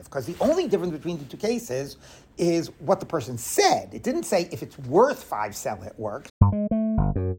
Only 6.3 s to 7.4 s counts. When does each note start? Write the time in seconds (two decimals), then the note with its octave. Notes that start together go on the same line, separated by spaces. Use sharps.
6.41 G2
6.52 G#3
6.71 A3
6.97 G1
7.16 F#2